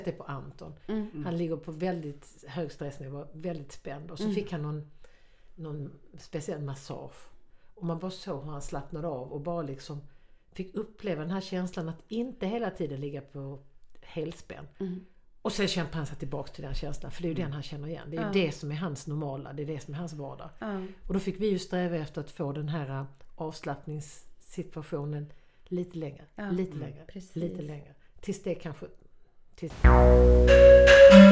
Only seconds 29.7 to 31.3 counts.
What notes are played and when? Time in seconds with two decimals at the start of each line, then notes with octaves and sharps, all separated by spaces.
29.84 B1
30.48 C#5
30.87 C#5
31.11 G3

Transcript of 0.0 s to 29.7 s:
det på Anton. Mm. Han ligger på väldigt hög stressnivå, väldigt spänd. Och så fick han någon, någon speciell massage. Och man bara såg hur han slappnade av och bara liksom fick uppleva den här känslan att inte hela tiden ligga på helspänn. Mm. Och sen kämpar han sig tillbaka till den känslan, för det är ju den han känner igen. Det är ju det som är hans normala, det är det som är hans vardag. Och då fick vi ju sträva efter att få den här äh, avslappningssituationen lite längre, Ja, lite längre, precis. lite längre. tills det kanske till